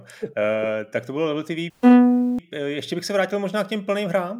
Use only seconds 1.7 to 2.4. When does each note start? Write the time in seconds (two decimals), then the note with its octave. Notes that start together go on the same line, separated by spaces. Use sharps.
1.83 B3